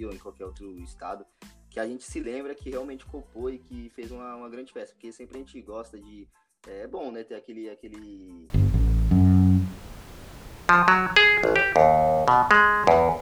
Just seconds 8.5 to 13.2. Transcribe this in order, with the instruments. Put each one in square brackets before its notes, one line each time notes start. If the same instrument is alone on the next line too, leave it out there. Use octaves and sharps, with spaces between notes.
[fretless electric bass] G1
A1
F#2
[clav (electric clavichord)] F3
F#3
G#4
A1
G4
D#2
B2
G#3
E2